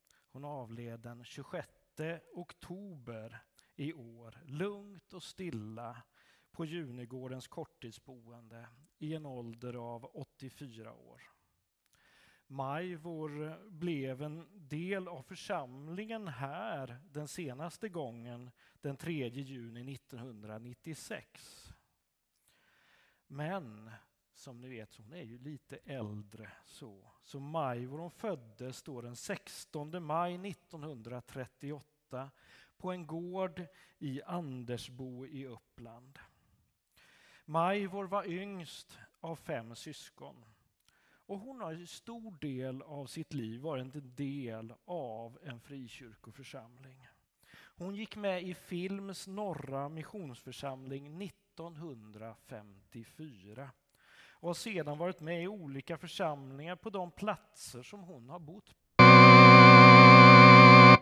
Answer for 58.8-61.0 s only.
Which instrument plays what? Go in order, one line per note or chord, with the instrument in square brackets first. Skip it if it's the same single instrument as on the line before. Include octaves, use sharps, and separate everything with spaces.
[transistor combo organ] B2 F#3 C4 D5 C6 D6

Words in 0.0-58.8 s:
hon avled den 26 oktober i år, lugnt och stilla på Junigårdens korttidsboende i en ålder av 84 år. Majvor blev en del av församlingen här den senaste gången den 3 juni 1996. Men som ni vet, hon är ju lite äldre så. Så Majvor hon föddes då den 16 maj 1938 på en gård i Andersbo i Uppland. Majvor var yngst av fem syskon. Och hon har i stor del av sitt liv varit en del av en frikyrkoförsamling. Hon gick med i Films norra missionsförsamling 1954 och har sedan varit med i olika församlingar på de platser som hon har bott